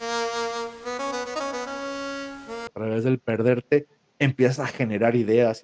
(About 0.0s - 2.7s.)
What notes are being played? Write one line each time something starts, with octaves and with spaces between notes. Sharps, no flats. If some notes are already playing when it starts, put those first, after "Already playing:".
Already playing: A#3
B3
C#4
B3
B3
D#4
C#4
B3
C#4
A#3